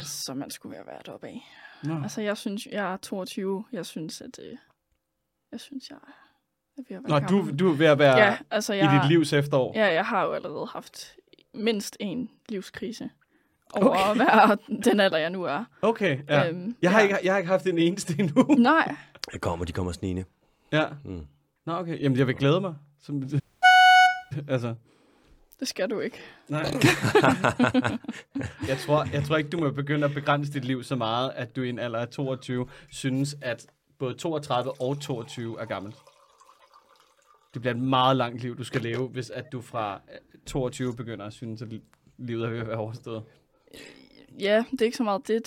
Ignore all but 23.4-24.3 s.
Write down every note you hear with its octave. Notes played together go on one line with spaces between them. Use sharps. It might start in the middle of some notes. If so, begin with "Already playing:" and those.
F#5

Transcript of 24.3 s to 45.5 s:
altså, det skal du ikke. nej. jeg, tror, jeg tror ikke, du må begynde at begrænse dit liv så meget, at du i en alder af 22 synes, at både 32 og 22 er gammelt. Det bliver et meget langt liv, du skal leve, hvis at du fra øh, 22 begynder at synes, at livet er ved at være overstået. Ja, det er ikke så meget det.